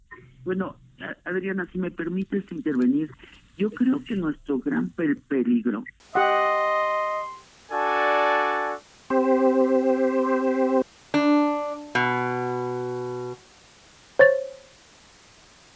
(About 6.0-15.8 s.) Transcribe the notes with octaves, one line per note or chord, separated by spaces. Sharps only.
G4 D#5 F#5 C6
D4 F#4 A4 D5 G#5 A5
C4 G4 C5
D4
B2
C5 C#5 A6